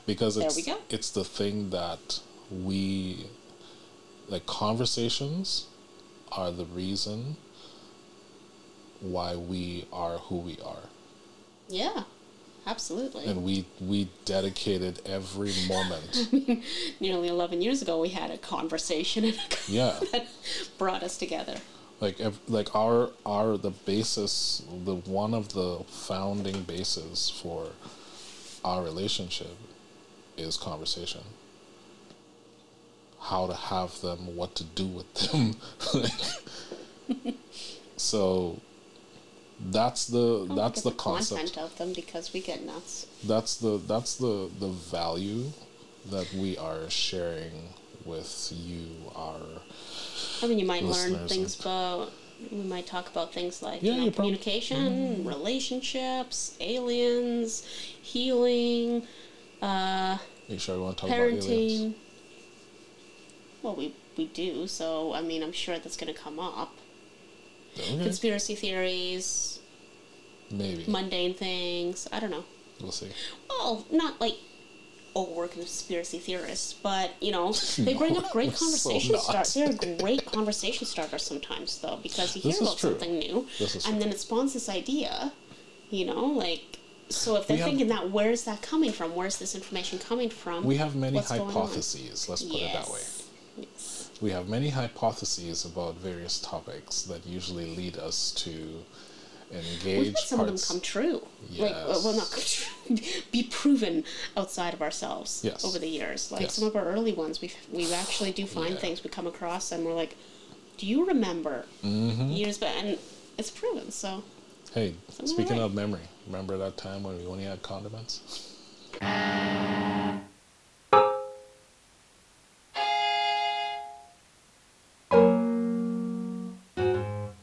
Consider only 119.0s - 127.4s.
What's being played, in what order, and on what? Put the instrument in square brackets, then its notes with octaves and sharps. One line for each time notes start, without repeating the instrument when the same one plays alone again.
[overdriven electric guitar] G2 G#3
[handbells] G#4 C5 G#5 A#5 D6 E6
[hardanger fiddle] G#4 F5
[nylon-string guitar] F#3 A#3 G#5 [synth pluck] A#4 C#5 B5
[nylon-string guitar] G#2 F#4
G#2